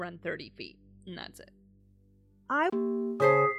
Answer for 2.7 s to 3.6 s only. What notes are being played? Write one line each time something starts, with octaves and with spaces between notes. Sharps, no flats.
A#3 G4
C#3 G#4 C5 A5 D#6 B6 C7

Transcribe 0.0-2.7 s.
run 30 feet. And that's it. I